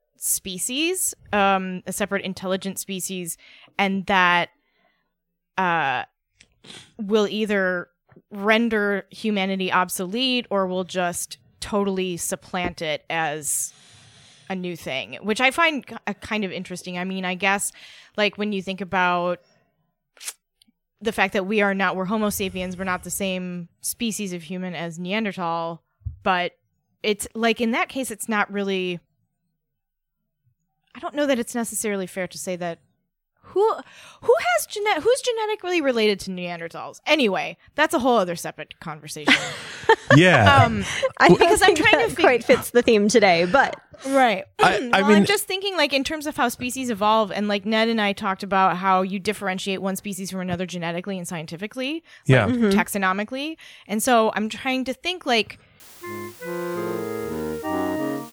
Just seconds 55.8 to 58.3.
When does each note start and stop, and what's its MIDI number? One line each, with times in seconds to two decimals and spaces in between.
56.03 56.27 44
56.03 56.28 65
56.41 56.99 53
56.41 56.74 71
56.75 57.30 45
56.75 57.46 68
56.75 57.60 70
57.22 57.54 39
57.63 57.96 42
57.63 58.25 63
57.63 57.88 67
57.63 58.20 82
57.97 58.19 49
57.97 58.25 58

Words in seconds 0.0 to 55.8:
species um a separate intelligent species and that uh will either render humanity obsolete or will just totally supplant it as a new thing, which I find uh, kind of interesting. I mean, I guess like when you think about the fact that we are not we're Homo sapiens, we're not the same species of human as Neanderthal, but it's like in that case, it's not really. I don't know that it's necessarily fair to say that who who has genet who's genetically related to Neanderthals. Anyway, that's a whole other separate conversation. Yeah. um, I don't Because I'm think trying to that fig- quite fits the theme today, but right. I- I well, mean- I'm just thinking like in terms of how species evolve, and like Ned and I talked about how you differentiate one species from another genetically and scientifically, yeah. taxonomically, and so I'm trying to think like